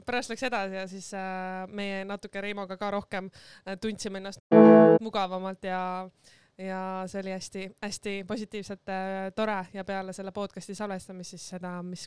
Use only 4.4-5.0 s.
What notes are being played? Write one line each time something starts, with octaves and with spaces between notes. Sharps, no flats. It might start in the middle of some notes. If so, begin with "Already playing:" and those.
E3 A3